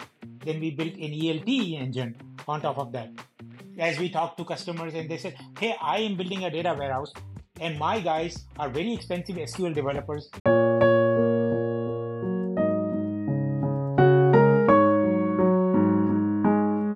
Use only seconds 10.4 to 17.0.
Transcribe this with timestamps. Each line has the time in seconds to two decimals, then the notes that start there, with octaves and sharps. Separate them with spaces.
10.46 A#2 C#5
10.81 A#2 C#5
11.16 A#3
11.52 A#2
11.87 A#3
12.22 F#3
12.57 G#2 D#5
12.92 G#2
13.28 C#3
13.63 C#3
13.98 C#3 F#4 F#5
14.33 G#3 A#4 A#5
14.68 G#2 C#5 C#6
15.03 F#3
15.39 F#3
15.74 G#2
16.09 G#2
16.44 G#3